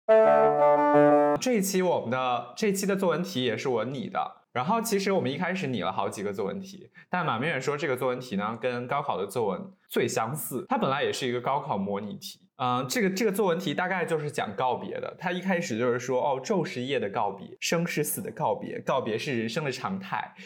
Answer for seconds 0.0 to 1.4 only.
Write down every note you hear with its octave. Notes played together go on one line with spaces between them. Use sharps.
A3
D3
D3
D4
D4
D3
D3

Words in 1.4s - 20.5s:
这一期我们的这一期的作文题也是我拟的。然后其实我们一开始拟了好几个作文题，但马明远说这个作文题呢跟高考的作文最相似，它本来也是一个高考模拟题。嗯，这个这个作文题大概就是讲告别的。他一开始就是说，哦，昼是夜的告别，生是死的告别，告别是人生的常态。